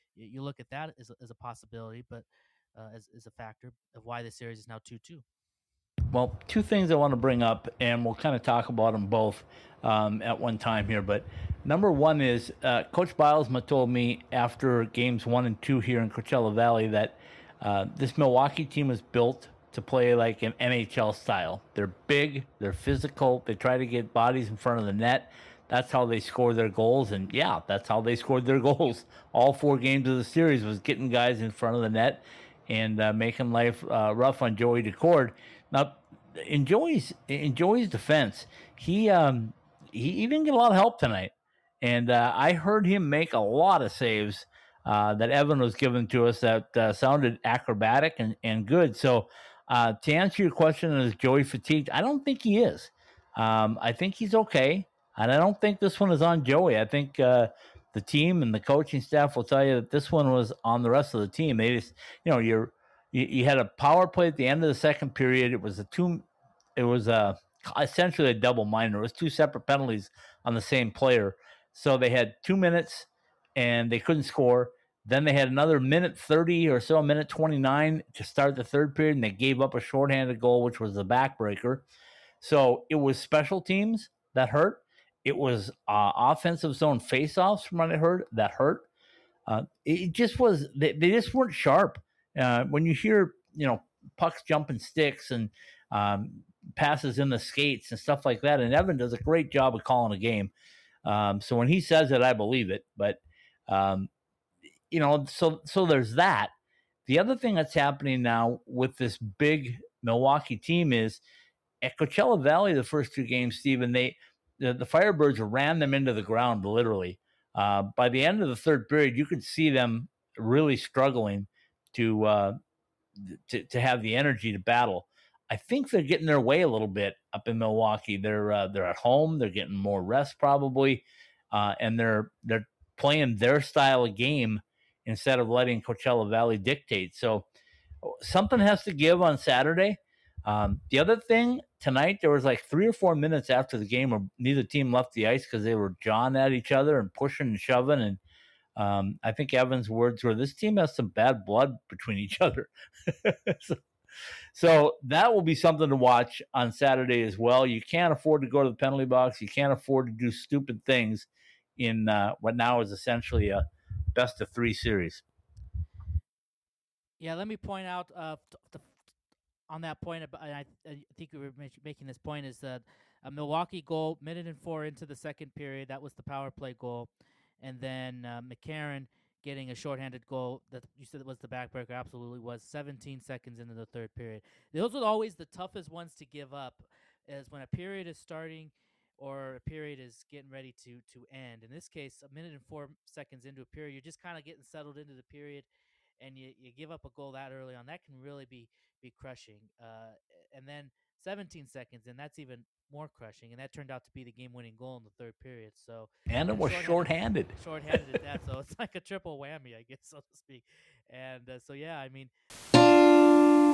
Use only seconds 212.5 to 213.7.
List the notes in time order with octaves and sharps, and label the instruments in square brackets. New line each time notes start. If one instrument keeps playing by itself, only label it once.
[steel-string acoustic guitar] D4 F4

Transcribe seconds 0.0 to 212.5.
you, you look at that as as a possibility, but uh, as, a factor of why the series is now two two. Well, two things I want to bring up, and we'll kind of talk about them both um, at one time here. But number one is uh, Coach Bylsma told me after games one and two here in Coachella Valley that uh, this Milwaukee team was built to play like an NHL style. They're big, they're physical, they try to get bodies in front of the net. That's how they score their goals, and yeah, that's how they scored their goals. All four games of the series was getting guys in front of the net and uh, making life uh, rough on Joey Daccord. Now, in Joey's in Joey's defense, he um, he, he didn't get a lot of help tonight, and uh, I heard him make a lot of saves uh, that Evan was giving to us that uh, sounded acrobatic and, and good. So, uh, to answer your question, is Joey fatigued? I don't think he is. Um, I think he's okay, and I don't think this one is on Joey. I think uh, the team and the coaching staff will tell you that this one was on the rest of the team. They just, you know, you're you, you had a power play at the end of the second period. It was a two, it was a essentially a double minor. It was two separate penalties on the same player. So they had two minutes and they couldn't score. Then they had another minute 30 or so, minute 29 to start the third period, and they gave up a shorthanded goal, which was the backbreaker. So it was special teams that hurt. It was uh, offensive zone faceoffs, from what I heard, that hurt. Uh, it just was, they, they just weren't sharp. Uh, when you hear, you know, pucks jumping sticks and um, passes in the skates and stuff like that, and Evan does a great job of calling a game. Um, so when he says it, I believe it. But um, you know, so so there's that. The other thing that's happening now with this big Milwaukee team is at Coachella Valley, the first two games, Steven, they the, the Firebirds ran them into the ground literally. Uh, by the end of the third period, you could see them really struggling to uh, to to have the energy to battle. I think they're getting their way a little bit up in Milwaukee. They're uh, they're at home. They're getting more rest probably, uh, and they're they're playing their style of game instead of letting Coachella Valley dictate. So something has to give on Saturday. Um, the other thing tonight, there was like three or four minutes after the game where neither team left the ice because they were jawing at each other and pushing and shoving. And um, I think Evan's words were, "This team has some bad blood between each other." so, so that will be something to watch on Saturday as well. You can't afford to go to the penalty box. You can't afford to do stupid things in uh, what now is essentially a best of three series. Yeah, let me point out uh, t- t- on that point. And I, I think we were making this point is that a Milwaukee goal, minute and four into the second period, that was the power play goal, and then uh, McCarron getting a shorthanded goal that you said was the backbreaker. Absolutely was 17 seconds into the third period. Those are always the toughest ones to give up, is when a period is starting or a period is getting ready to to end. In this case, a minute and four seconds into a period, you're just kind of getting settled into the period and you, you give up a goal that early on, that can really be be crushing. Uh, and then 17 seconds, and that's even more crushing. And that turned out to be the game-winning goal in the third period. So And it was shorthanded. shorthanded at that, so it's like a triple whammy, I guess, so to speak. And uh, so yeah, I mean,